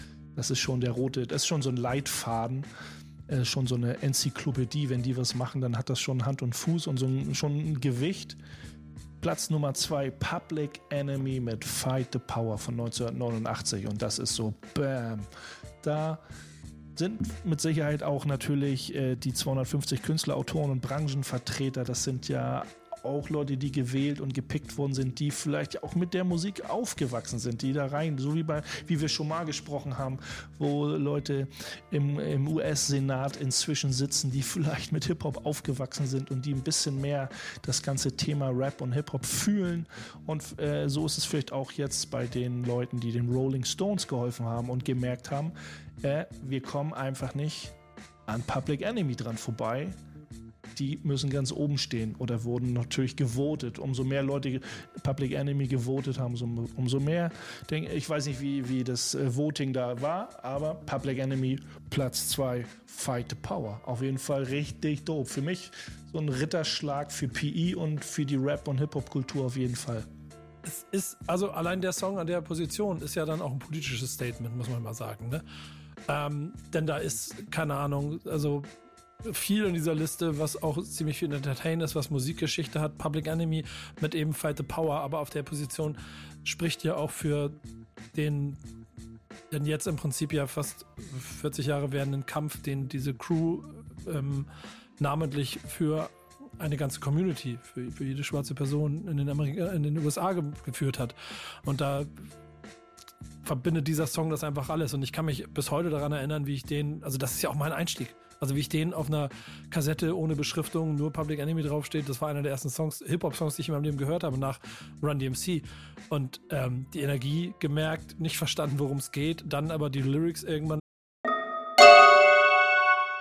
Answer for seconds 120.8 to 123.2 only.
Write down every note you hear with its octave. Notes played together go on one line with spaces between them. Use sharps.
E5 D#6
G4 G#4 D5 F5 F#5 C#6 D#6 E7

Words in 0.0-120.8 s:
das ist schon der rote, das ist schon so ein Leitfaden äh, schon so eine Enzyklopädie. Wenn die was machen, dann hat das schon Hand und Fuß und so ein, schon ein Gewicht. Platz Nummer zwei, Public Enemy mit Fight the Power von 1989. Und das ist so, bam. Da sind mit Sicherheit auch natürlich äh, die 250 Künstler, Autoren und Branchenvertreter. Das sind ja auch Leute, die gewählt und gepickt worden sind, die vielleicht auch mit der Musik aufgewachsen sind, die da rein, so wie bei, wie wir schon mal gesprochen haben, wo Leute im, im US-Senat inzwischen sitzen, die vielleicht mit Hip-Hop aufgewachsen sind und die ein bisschen mehr das ganze Thema Rap und Hip-Hop fühlen. Und äh, so ist es vielleicht auch jetzt bei den Leuten, die den Rolling Stones geholfen haben und gemerkt haben, äh, wir kommen einfach nicht an Public Enemy dran vorbei die müssen ganz oben stehen oder wurden natürlich gewotet. Umso mehr Leute Public Enemy gewotet haben, so, umso mehr. Denk, ich weiß nicht, wie, wie das äh, Voting da war, aber Public Enemy Platz 2, Fight the Power. Auf jeden Fall richtig dope. Für mich so ein Ritterschlag für PE und für die Rap- und Hip-Hop-Kultur auf jeden Fall. Es ist, also allein der Song an der Position ist ja dann auch ein politisches Statement, muss man mal sagen. Ne? Ähm, denn da ist, keine Ahnung, also viel in dieser Liste, was auch ziemlich viel Entertain ist, was Musikgeschichte hat. Public Enemy mit eben Fight the Power, aber auf der Position spricht ja auch für den, denn jetzt im Prinzip ja fast 40 Jahre werdenden Kampf, den diese Crew ähm, namentlich für eine ganze Community, für, für jede schwarze Person in den, Amerika in den USA ge geführt hat. Und da verbindet dieser Song das einfach alles. Und ich kann mich bis heute daran erinnern, wie ich den, also das ist ja auch mein Einstieg. Also wie ich den auf einer Kassette ohne Beschriftung, nur Public Enemy draufsteht, das war einer der ersten Songs, Hip-Hop-Songs, die ich in meinem Leben gehört habe, nach Run DMC. Und ähm, die Energie gemerkt, nicht verstanden, worum es geht, dann aber die Lyrics irgendwann